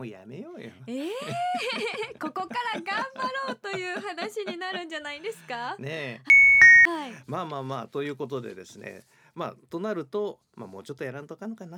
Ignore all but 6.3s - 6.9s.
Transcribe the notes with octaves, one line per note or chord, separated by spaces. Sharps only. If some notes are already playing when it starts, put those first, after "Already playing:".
Already playing: C#7
A#6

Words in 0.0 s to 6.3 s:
もうやめようよ。えー、ここから頑張ろうという話になるんじゃないですか、 ねえ。